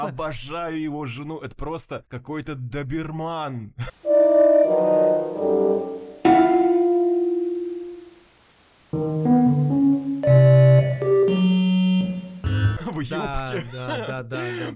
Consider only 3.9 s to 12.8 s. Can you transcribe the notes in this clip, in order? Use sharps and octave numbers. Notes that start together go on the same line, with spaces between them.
D#4 E4 D5
D#3 F3 F#3 B4 D#5
F#2 G3 D#4 G4 A4
E4 F4 F5 F#5
D#3
B3
D3
C#4
C3 D5
G4
F#3
F2 G#2